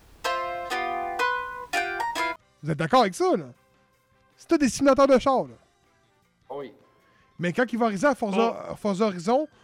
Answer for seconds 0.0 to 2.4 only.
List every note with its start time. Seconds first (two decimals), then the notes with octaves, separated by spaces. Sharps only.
0.24 F4 C5 E5
0.70 B3 F4 G4
1.19 B4 C6 F#6
1.73 F4 G4 F#5 G5
2.00 A#5
2.15 E4 F4 B4 F5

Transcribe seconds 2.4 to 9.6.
Vous êtes d'accord avec ça, là? C'est des simulateurs de char, là. Oui. Mais quand il va arriver à Forza, à Forza Horizon